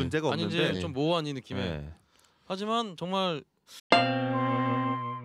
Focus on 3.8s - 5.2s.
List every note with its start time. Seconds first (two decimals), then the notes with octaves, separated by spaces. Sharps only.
3.92 B2 C4 F5
4.33 C6